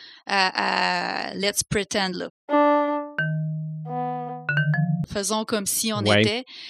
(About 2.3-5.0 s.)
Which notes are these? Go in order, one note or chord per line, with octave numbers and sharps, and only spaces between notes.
D4
D#3
B3
D3
D#3
F3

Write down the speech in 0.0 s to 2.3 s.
à, Let's Pretend, là.